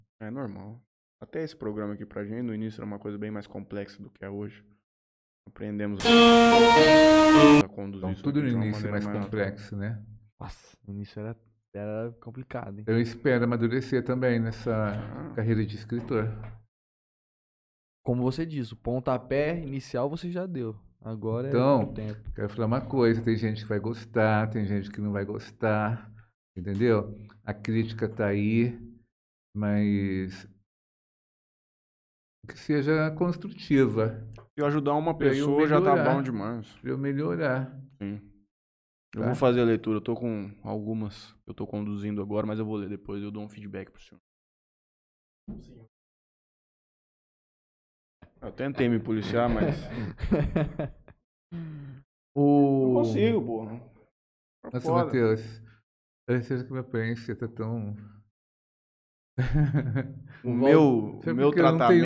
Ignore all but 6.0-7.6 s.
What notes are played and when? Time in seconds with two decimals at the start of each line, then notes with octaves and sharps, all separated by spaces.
6.05 A#3
6.52 A#4
6.76 D#4
7.35 D3